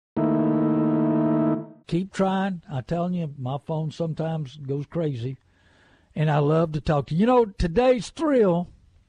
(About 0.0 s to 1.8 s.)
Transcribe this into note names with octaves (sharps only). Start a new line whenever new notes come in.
D#3 A3 A#3 D#4 E4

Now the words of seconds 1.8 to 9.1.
Keep trying. I'm telling you, my phone sometimes goes crazy, and I love to talk to you. You know, today's thrill